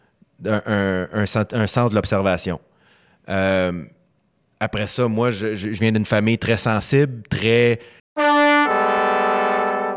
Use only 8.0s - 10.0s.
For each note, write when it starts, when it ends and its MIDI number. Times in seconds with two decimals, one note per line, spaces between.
8.17 8.64 62
8.65 9.93 55
8.65 9.93 56
8.65 9.93 59
8.65 9.93 69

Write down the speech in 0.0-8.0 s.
un, un- un sens de l'observation. Euh, après ça, moi, je, viens d'une famille très sensible, très,